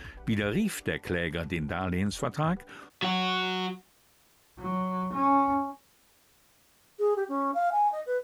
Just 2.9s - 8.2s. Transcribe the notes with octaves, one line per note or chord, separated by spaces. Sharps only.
F#3 F#4
F#3
C#4
G#4
G4
C#4
F5
G#5
D#5
B4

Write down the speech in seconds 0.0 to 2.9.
widerrief der Kläger den Darlehensvertrag